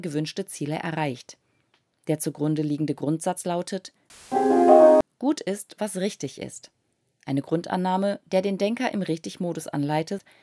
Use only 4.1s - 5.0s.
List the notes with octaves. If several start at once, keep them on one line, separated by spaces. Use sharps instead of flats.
C4 G4 G#4
F4 G#4 G5
C4 D#5 F#5 C#6
D#4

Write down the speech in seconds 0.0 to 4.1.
gewünschte Ziele erreicht. Der zugrunde liegende Grundsatz lautet,